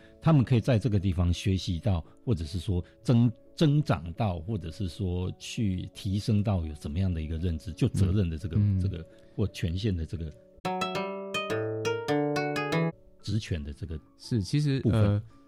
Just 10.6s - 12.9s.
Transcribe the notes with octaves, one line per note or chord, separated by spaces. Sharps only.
F#3
E5
G3
D#5
A2
A#4
D3
F#4
G#4
E3